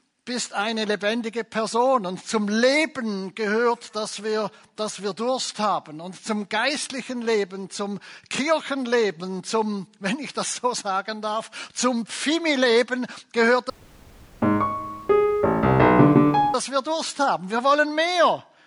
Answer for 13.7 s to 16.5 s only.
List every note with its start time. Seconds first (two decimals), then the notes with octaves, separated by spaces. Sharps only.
14.42 G#2
14.60 C#6
15.09 G#4
15.43 A1
15.63 C2
15.80 B1
15.99 D3
16.15 D3
16.34 G#5